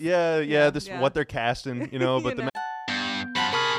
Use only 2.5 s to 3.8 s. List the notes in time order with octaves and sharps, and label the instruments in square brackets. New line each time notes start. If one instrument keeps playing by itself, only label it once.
[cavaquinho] F#5 A5
[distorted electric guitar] G2 [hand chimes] B3 G6
[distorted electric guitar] F#2 F4 [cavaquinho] C5 F#5 A5 [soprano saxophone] B5
[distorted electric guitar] C3 G#4 [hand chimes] A#4 C#6 F6 [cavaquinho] A5 [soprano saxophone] B5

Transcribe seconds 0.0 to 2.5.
yeah, yeah, Yeah, this yeah. what they're casting, you know. You But the know.